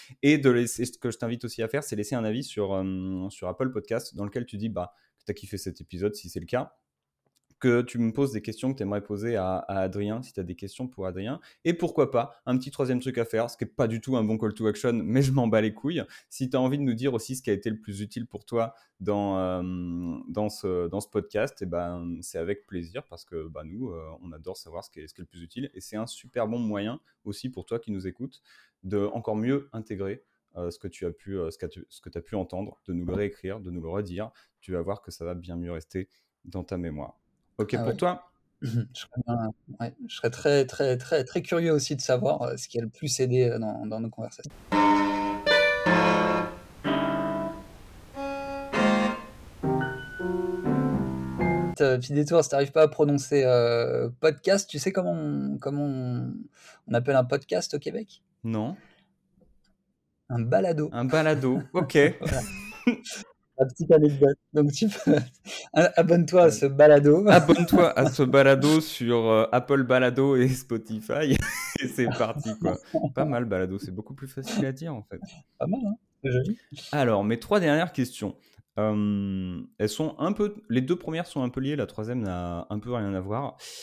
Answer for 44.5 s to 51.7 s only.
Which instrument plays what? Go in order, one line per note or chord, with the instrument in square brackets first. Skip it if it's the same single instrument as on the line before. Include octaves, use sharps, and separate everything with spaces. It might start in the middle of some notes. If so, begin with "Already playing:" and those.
[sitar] G2
B4 D5
G#2 B2 F3
[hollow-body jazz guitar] D3 G3 C#4 D#4 E4
[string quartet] C#4
D#3 G#3 A#3 F4 C5
[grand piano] C3 D#3
F#6
F#3 F4
B2 D3 A3 C4
C2
G1 B2 F3 G#5 C7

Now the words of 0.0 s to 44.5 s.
Et de laisser, ce que je t'invite aussi à faire, c'est laisser un avis sur euh, sur Apple Podcast dans lequel tu dis bah tu as kiffé cet épisode, si c'est le cas, que tu me poses des questions que tu aimerais poser à, Adrien, si tu as des questions pour Adrien. Et pourquoi pas, un petit troisième truc à faire, ce qui n'est pas du tout un bon call to action, mais je m'en bats les couilles. Si tu as envie de nous dire aussi ce qui a été le plus utile pour toi dans, euh, dans, ce, dans ce podcast, eh ben, c'est avec plaisir parce que bah, nous, euh, on adore savoir ce qui, est, ce qui est le plus utile. Et c'est un super bon moyen aussi pour toi qui nous écoutes de encore mieux intégrer euh, ce que tu as pu, ce que tu, ce que as pu entendre, de nous le réécrire, de nous le redire, tu vas voir que ça va bien mieux rester dans ta mémoire. Ok ah pour toi je serais, très, très, très, très curieux aussi de savoir euh, ce qui a le plus aidé euh, dans, nos conversations.